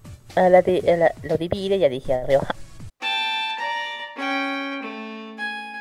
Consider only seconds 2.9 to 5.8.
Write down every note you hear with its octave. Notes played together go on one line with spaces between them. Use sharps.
G5 A5
D5 A#5
C#4 G5
A3
G#5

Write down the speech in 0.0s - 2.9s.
a la a lo divide, ya dije, al río